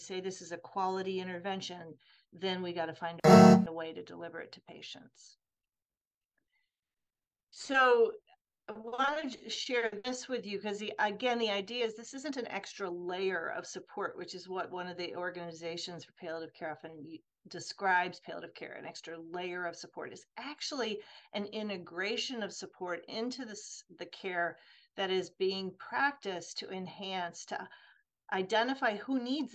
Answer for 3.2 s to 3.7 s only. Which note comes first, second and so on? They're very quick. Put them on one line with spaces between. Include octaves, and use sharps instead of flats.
D#3 F#3 A3 A2